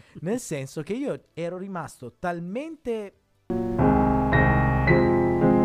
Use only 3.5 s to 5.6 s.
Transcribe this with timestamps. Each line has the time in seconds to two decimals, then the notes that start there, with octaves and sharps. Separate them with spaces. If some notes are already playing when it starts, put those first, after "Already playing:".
Already playing: A#2 F#3
3.79 C2 C3 D#3 G#3
4.32 C2 C3 D#3 G#3 A#6
4.87 F2 C3 F3 G#3 C4 B6
5.41 C3 F3 G#3 C4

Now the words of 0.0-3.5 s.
Nel senso che io ero rimasto talmente